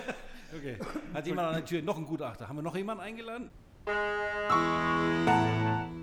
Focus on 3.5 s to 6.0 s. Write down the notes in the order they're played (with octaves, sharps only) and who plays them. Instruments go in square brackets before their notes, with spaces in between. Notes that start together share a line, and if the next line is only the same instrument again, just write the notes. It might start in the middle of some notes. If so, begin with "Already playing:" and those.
[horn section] G#3
[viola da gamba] E2 E4 [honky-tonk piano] C#6 E6
[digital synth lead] A2 [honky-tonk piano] F#5 A5 A#5